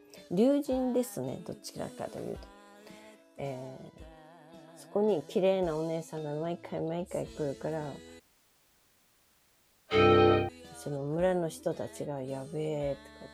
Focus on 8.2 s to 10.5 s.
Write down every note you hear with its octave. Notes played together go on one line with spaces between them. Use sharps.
C2 G2 F4 A4 D#5 G5